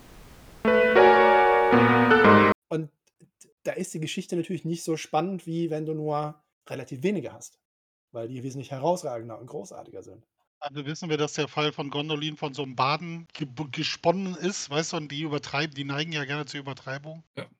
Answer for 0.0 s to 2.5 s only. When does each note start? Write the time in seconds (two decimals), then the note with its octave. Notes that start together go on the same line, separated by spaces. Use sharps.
0.65 A3 B4
0.95 F#4 A#4 C#5 D5 G#5
1.71 A#2 B3 A#4
2.11 A4 F#6
2.24 G#2 G3 A#4 D#5 C6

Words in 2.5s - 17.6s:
Und da ist die Geschichte natürlich nicht so spannend, wie wenn du nur relativ wenige hast. Weil die wesentlich herausragender und großartiger sind. Also wissen wir, dass der Fall von Gondolin von so einem Baden ge gesponnen ist, weißt du, und die übertreiben, die neigen ja gerne zur Übertreibung. Ja.